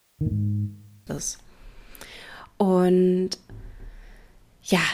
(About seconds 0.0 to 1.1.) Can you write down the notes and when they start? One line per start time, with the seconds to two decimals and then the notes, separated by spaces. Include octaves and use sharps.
0.21 D#3
0.26 A2
0.31 G#2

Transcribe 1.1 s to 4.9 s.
ist. Und ja,